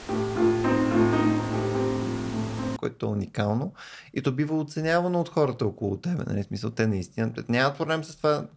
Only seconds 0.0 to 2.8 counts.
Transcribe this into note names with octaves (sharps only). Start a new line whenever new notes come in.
A2 G4
A2 F4
C4 D#4
A2 F4
D#4
A2
D#4
A2
G4
C4 G4
F3
A2
C4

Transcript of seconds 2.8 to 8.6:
който е уникално и то бива оценявано от хората около тебе. Нали? Смисъл, те наистина нямат проблем с това.